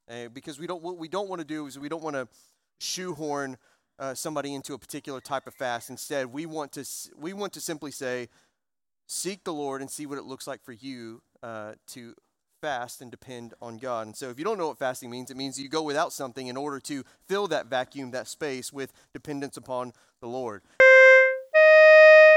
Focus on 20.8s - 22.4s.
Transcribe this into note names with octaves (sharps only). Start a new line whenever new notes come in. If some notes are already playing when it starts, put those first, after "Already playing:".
Already playing: C5
D#5